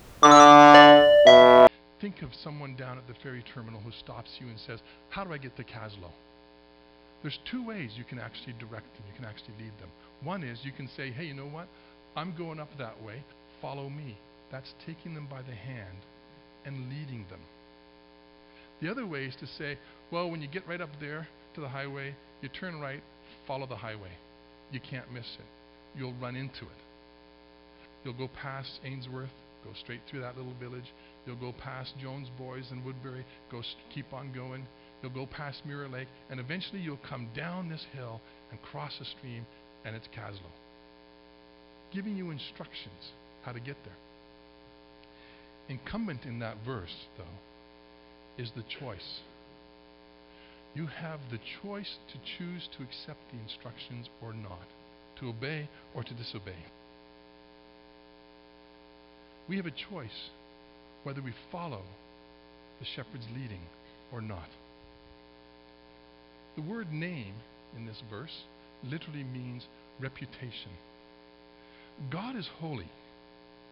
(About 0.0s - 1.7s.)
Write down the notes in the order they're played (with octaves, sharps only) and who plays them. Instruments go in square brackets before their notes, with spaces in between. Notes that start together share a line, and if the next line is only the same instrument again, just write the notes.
[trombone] D3 [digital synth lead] D6
[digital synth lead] E6
D6
D5
[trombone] B2 [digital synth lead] E5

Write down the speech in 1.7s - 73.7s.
Think of someone down at the ferry terminal who stops you and says, How do I get to Kaslo? There's two ways you can actually direct them, you can actually lead them. One is you can say, Hey, you know what? I'm going up that way. Follow me. That's taking them by the hand and leading them. The other way is to say, Well, when you get right up there to the highway, you turn right, follow the highway. You can't miss it. You'll run into it. You'll go past Ainsworth, go straight through that little village. You'll go past Jones Boys and Woodbury, go keep on going. You'll go past Mirror Lake, and eventually you'll come down this hill and cross a stream, and it's Kaslo. Giving you instructions how to get there. Incumbent in that verse, though, is the choice. You have the choice to choose to accept the instructions or not, to obey or to disobey. We have a choice whether we follow the shepherd's leading or not. The word name in this verse literally means reputation. God is holy.